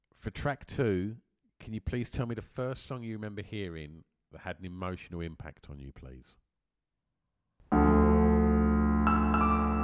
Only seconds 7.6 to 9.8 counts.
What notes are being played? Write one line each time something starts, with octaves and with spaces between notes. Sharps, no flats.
D2 D3 F3
E6
E6
D6